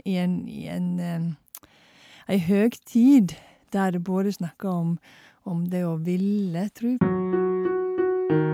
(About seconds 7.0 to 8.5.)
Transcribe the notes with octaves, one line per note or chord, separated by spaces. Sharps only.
F#3
F#4
F#4
F#4
D#3